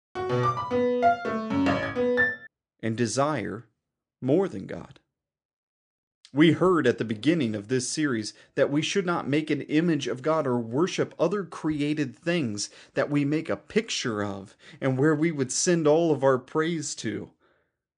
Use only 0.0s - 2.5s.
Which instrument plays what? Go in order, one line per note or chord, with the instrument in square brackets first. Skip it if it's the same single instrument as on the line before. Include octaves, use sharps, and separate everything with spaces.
[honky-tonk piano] F#4
B2
D6
B5
B3
F5
A3
F#2
A1
G#6
B3
A6